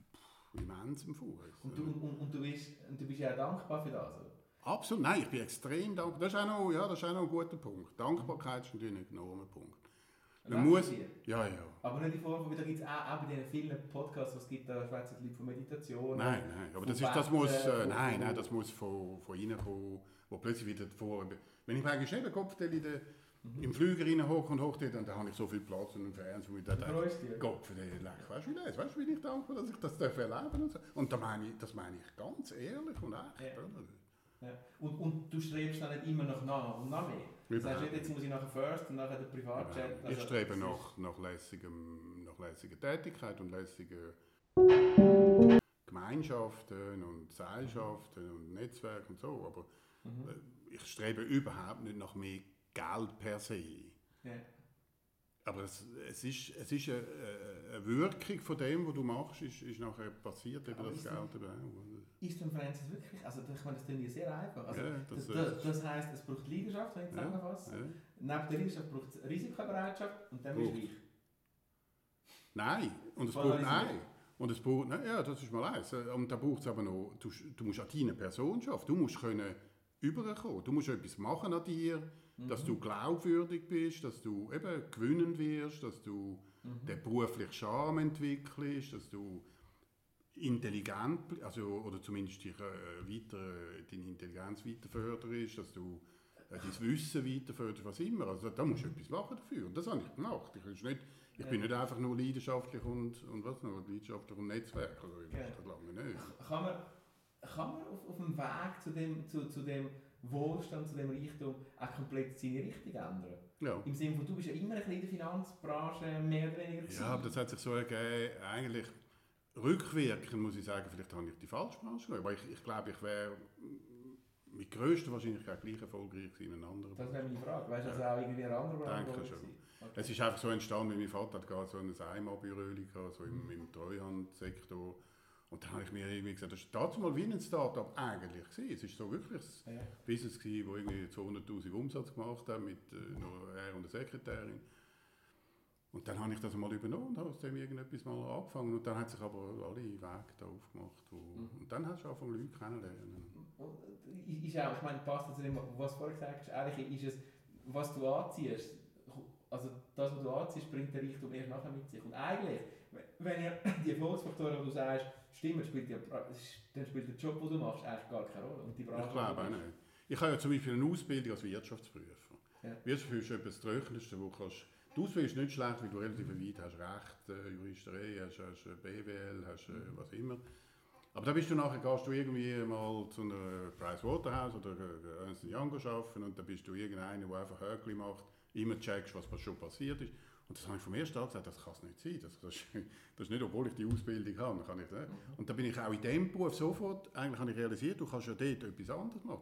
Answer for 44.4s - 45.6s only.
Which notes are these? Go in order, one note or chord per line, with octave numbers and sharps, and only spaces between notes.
F#4
G3
A#3